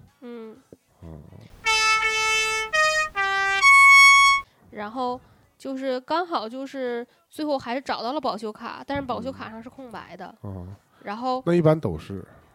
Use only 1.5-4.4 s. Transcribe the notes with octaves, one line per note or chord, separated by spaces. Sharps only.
A4
A4
D#5
G4
C#6